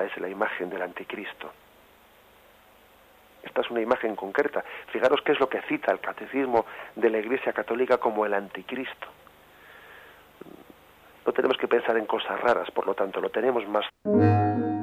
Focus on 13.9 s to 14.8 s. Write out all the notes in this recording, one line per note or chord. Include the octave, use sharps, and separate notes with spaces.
G#3
G#2 A#3
A#3